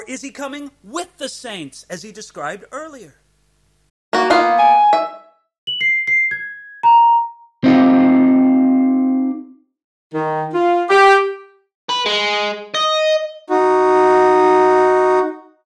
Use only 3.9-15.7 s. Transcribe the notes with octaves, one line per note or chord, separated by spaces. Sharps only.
A#3 F#4
A#3 B3 F4 F5
G#5
E5
F#7
C7
C7
G#6
A#5
C4 D#4 F4 G4
D#3
F4
G4
B4
G#3
D#5
D#4 F#4